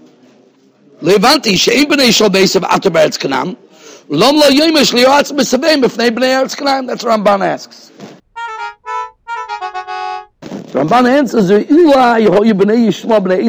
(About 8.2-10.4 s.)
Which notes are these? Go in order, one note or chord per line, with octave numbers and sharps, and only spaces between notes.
A#4
A4
G#4 A#4
A4 B4
A#4
A4 B4
G#4 A#4
F#4 G#4
F#4 G#4
F#4 G#4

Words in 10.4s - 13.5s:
Ramban answers.